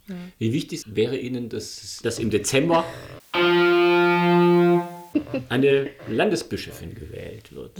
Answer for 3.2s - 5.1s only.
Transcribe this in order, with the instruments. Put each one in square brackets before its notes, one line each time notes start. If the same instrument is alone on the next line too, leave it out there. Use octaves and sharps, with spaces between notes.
[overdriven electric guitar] F3 F4